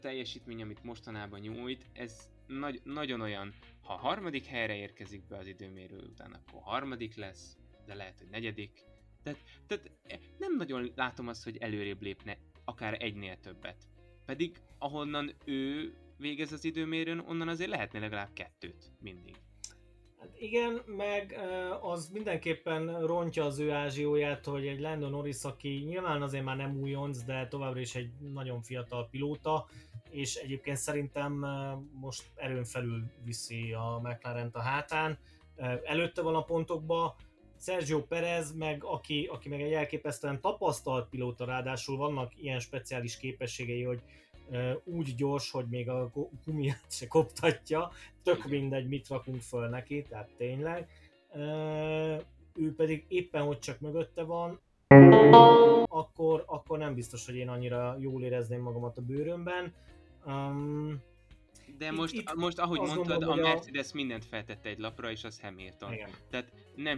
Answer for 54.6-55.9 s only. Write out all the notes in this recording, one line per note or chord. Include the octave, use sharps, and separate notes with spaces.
C#3
F3
A3
D3
A#3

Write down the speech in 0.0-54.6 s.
teljesítmény, amit mostanában nyújt, ez nagy, nagyon olyan, ha harmadik helyre érkezik be az időmérő után, akkor harmadik lesz, de lehet, hogy negyedik. Tehát, tehát nem nagyon látom azt, hogy előrébb lépne akár egynél többet. Pedig ahonnan ő végez az időmérőn, onnan azért lehetne legalább kettőt mindig. Hát igen, meg az mindenképpen rontja az ő ázsióját, hogy egy Lando Norris, aki nyilván azért már nem újonc, de továbbra is egy nagyon fiatal pilóta, és egyébként szerintem most erőn felül viszi a mclaren a hátán. Előtte van a pontokba, Sergio Perez, meg aki, aki meg egy elképesztően tapasztalt pilóta, ráadásul vannak ilyen speciális képességei, hogy úgy gyors, hogy még a gu- gumiát se koptatja, tök mindegy, mit rakunk föl neki, tehát tényleg. Ő pedig éppen, hogy csak mögötte van,